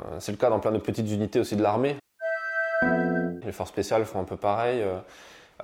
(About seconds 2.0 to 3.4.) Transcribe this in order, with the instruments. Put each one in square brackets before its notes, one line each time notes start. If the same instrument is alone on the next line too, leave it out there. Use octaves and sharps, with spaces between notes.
[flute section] E5 G6
[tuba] F2 [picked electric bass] B3